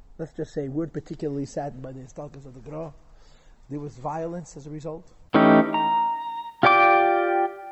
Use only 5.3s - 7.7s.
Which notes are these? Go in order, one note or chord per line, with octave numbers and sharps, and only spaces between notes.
E3 A3 C#4 D#4 G4
A#5
F4 G4 D5 G5 D6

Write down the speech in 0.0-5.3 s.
let's just say, weren't particularly saddened by the Histalkas of the Gra. There was violence as a result,